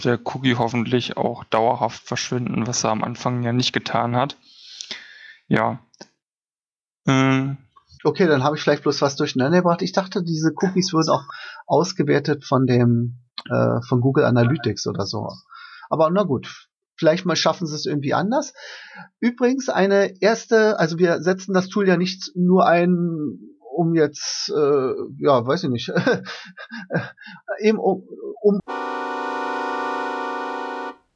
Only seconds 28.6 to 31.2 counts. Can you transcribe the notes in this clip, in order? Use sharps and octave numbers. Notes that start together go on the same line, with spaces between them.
C4 D4 F#4 G4 A#4 B4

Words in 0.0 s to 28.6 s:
der Cookie hoffentlich auch dauerhaft verschwinden, was er am Anfang ja nicht getan hat. Ja, Mhm. Okay, dann habe ich vielleicht bloß was durcheinander gebracht. Ich dachte, diese Cookies würden auch ausgewertet von dem äh, von Google Analytics oder so. Aber na gut, vielleicht mal schaffen sie es irgendwie anders. Übrigens eine erste, also wir setzen das Tool ja nicht nur ein, um jetzt, äh, ja, weiß ich nicht, eben um, um